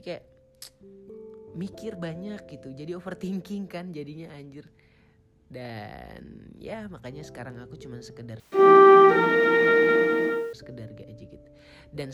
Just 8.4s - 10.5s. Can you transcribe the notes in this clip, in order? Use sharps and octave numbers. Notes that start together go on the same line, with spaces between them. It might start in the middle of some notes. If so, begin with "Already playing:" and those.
G4
A#4